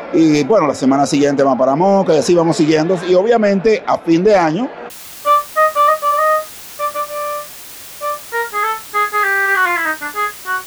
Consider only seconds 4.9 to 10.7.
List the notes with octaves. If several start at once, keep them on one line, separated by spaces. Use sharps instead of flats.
D5
D#5
D5
D#5
D5
D5
D#5
D5
D5
D5
D5
A#4
G#4
A4
G#4
G#4
G4
G4
F#4
F4
E4
D#4
D4
G#4
F#4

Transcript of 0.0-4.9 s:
Y bueno, la semana siguiente vamos para Moca y así vamos siguiendo. Y obviamente a fin de año,